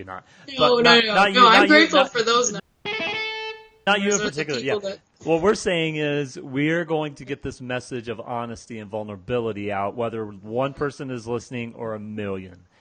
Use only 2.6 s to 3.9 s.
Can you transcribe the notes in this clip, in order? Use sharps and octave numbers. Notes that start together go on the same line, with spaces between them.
G#4
A4
E4
G#4
A4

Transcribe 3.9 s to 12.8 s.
Not you in particular. Yeah. That... What we're saying is we're going to get this message of honesty and vulnerability out, whether one person is listening or a million.